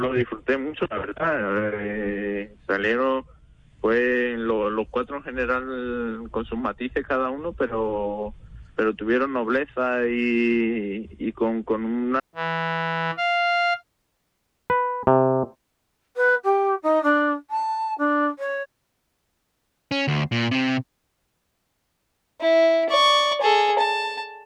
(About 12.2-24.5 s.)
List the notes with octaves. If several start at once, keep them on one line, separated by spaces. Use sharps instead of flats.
E3
F5
B4
C3
B4
G4
D#4
D4
A5
D4
C#5
C#4
D2
A#2
C3
E4
D5 C#6
G#4 A4
A5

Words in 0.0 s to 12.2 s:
lo disfruté mucho, la verdad. Eh, salieron, pues lo- los cuatro en general con sus matices cada uno, pero pero tuvieron nobleza y, y con, con una